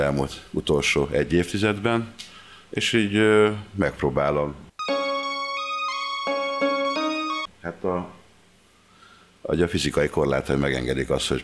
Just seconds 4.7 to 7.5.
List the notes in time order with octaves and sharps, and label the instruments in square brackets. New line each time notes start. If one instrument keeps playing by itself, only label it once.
[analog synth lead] D#6
[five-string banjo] C#4 [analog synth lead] C#6
[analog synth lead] C#6
D#6
C6
C#6
[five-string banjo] C#4
C#4
[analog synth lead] C#6
[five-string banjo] D#4 [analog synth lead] D#6
[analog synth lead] C#6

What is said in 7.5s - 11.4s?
Hát a, hogy a fizikai korlátai megengedik azt, hogy